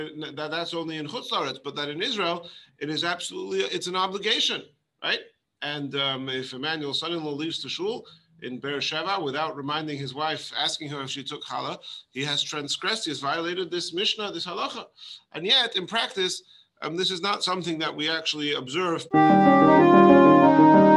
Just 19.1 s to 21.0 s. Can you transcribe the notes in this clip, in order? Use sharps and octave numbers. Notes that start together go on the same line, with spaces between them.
D#3 G4
G3
C#4
D#3 D#4
D#3 F4
G3
C#4
D#3
C#4 D#4
D#3
G3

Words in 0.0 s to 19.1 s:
it, that that's only in Chutz but that in Israel it is absolutely it's an obligation, right? And um, if Emmanuel's son-in-law leaves to shul, in Beersheba without reminding his wife, asking her if she took challah, he has transgressed, he has violated this Mishnah, this halacha. And yet, in practice, um, this is not something that we actually observe